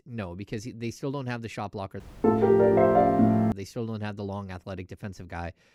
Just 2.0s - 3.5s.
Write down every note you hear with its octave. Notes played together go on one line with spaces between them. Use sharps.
A2 F4 A4
G4 A#4
F3
A#4 D5
F3
C5 E5
F3 D5 F5
A2